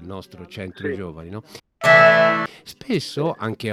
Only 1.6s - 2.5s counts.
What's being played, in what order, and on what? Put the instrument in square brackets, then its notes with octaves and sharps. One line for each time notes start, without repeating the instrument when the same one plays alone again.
[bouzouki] E3 A3 D4 [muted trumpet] E5